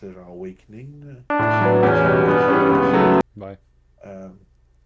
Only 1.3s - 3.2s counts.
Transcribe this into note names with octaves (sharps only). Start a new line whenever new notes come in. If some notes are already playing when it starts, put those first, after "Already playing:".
Already playing: D4
A2
F#3 B3
E2 C#4
B2 G3
G2 B3
E3 G3 C#4
C#2 B3
C#3 F#3 A3